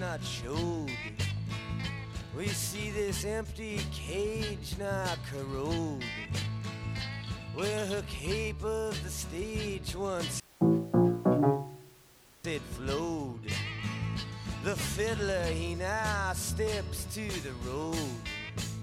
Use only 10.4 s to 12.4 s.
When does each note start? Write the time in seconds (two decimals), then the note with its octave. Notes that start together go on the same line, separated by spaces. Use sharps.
10.61 A1 A2
10.94 A#1 A#2
11.25 B1 B2
11.36 D3
11.43 C#3